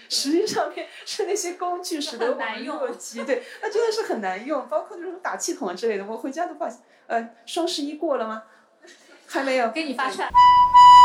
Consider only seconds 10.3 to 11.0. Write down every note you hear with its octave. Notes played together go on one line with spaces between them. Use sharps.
B5
B5